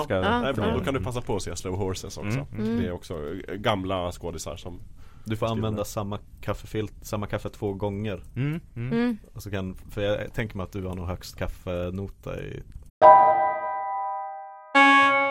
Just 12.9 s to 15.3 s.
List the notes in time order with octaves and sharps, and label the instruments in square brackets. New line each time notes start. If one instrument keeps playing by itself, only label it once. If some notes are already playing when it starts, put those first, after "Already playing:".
[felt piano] D#5 G5 B5
[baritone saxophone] C#4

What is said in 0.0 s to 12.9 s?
ska Ja. Nej, bra. Då kan du passa på att se Slow Horses också. Mm. Mm. Det är också eh, gamla skådisar som Du får använda samma kaffefilt, samma kaffe två gånger. Mm, mm. Mm. Och så kan, för jag tänker mig att du har nog högst kaffenota i